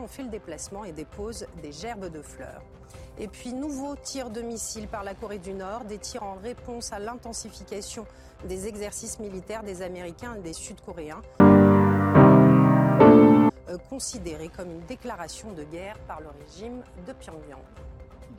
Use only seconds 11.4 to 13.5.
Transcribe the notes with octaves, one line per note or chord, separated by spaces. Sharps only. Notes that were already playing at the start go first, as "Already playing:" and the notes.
Already playing: G2 D3 G3 A#3 D4
C3 D#3 G3
A#2 A3 D4 A4 C5